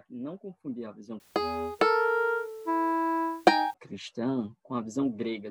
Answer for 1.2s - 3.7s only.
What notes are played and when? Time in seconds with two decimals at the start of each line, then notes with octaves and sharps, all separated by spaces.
1.36 E2 G#4
1.81 A4 A#4
2.67 E4
3.47 D#4 G5 G#5 A#5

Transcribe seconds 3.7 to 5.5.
cristã com a visão grega